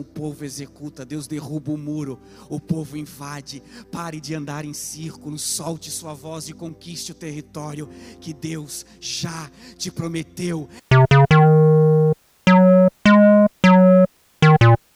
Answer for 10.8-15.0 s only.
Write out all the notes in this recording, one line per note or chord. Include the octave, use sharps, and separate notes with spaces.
C3
C#3
D#3
F#3
G#3
F#3
D#3
A#2